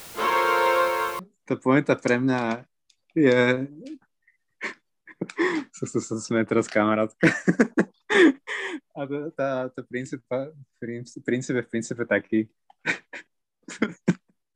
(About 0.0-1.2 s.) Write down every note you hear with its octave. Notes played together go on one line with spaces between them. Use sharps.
F4 A4 A#4 C5 C#5 C6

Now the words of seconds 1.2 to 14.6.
tá pointa pre mňa je sa, sa, sa sme teraz kamarátka. A to, tá, to princíp, princíp, je v princípe taký,